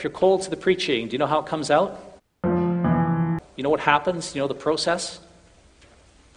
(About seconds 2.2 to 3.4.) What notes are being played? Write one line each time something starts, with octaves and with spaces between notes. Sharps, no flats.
F3
E3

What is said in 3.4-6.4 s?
You know what happens? You know the process?